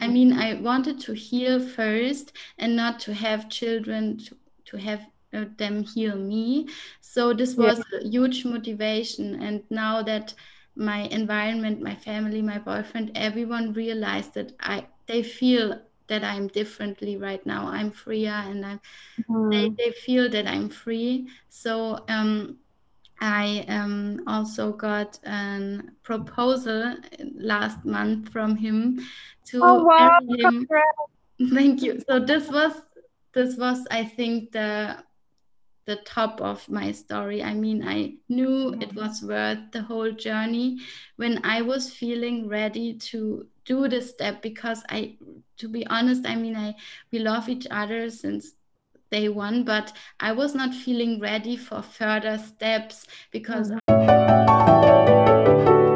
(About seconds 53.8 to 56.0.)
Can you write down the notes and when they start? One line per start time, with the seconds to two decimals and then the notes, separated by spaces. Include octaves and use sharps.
53.88 A2 C#5 E5
54.08 D5 F#5
54.28 A2 E5 G5
54.47 A5 C#6
54.60 A5
54.67 E3 E5 G5
54.83 D5
54.87 C#5 E5
55.07 A2 B4 D5
55.26 A4 C#5
55.46 D3 G4 B4
55.66 F#4 A4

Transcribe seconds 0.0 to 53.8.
I mean, I wanted to heal first and not to have children to, to have uh, them heal me. So this was yeah. a huge motivation. And now that my environment, my family, my boyfriend, everyone realized that I they feel that I'm differently right now. I'm freer and I, mm. they, they feel that I'm free. So um, I um, also got a proposal last month from him to oh, wow. him. Thank you. So this was this was I think the the top of my story. I mean, I knew it was worth the whole journey when I was feeling ready to do this step because I to be honest, I mean I we love each other since day one, but I was not feeling ready for further steps because mm-hmm.